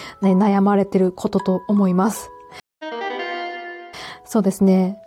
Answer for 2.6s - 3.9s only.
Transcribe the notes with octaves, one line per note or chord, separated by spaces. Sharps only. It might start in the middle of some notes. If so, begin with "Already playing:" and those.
D#4
A#3
G4
B3
F4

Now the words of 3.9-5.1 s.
そうですね。